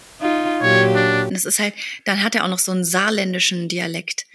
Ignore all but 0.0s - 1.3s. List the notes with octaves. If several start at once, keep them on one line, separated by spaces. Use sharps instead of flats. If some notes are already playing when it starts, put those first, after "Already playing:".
D#4 F4
A#2 F#3 G4 C#5
D4